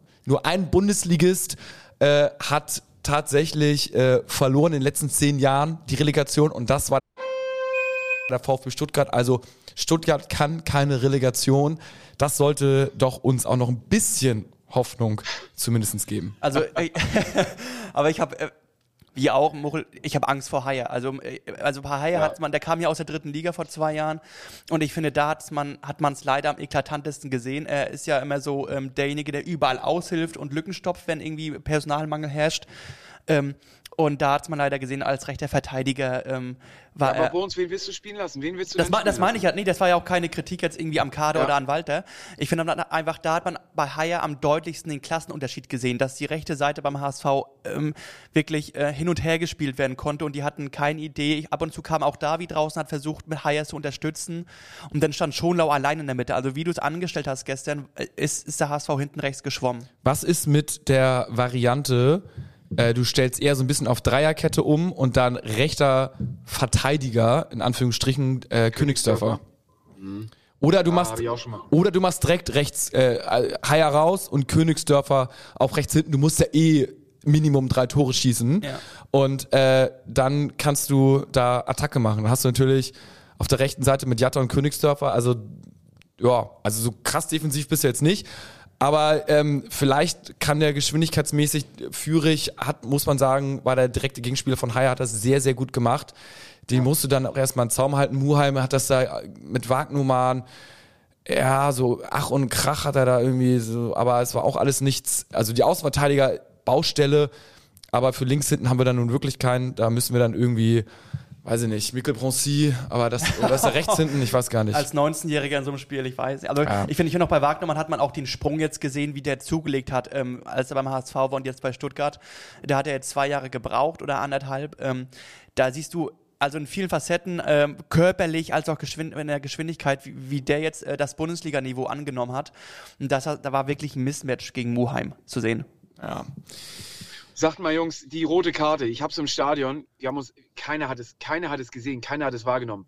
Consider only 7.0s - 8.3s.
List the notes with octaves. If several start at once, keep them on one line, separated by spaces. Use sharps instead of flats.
C5
D#7